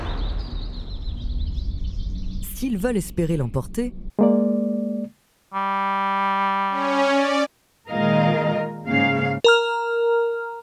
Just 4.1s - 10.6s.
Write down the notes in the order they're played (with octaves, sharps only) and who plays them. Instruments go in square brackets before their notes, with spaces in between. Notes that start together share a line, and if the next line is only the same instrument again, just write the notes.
[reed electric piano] G#3 A#3 D5
[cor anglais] G3
[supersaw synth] C#4
D5
[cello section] A#2 D#3 G#3 A#4 D#5 F5
G#2 C#3 A#3 F5
[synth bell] A#4 A#5 F6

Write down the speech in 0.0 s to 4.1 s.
S'ils veulent espérer l'emporter,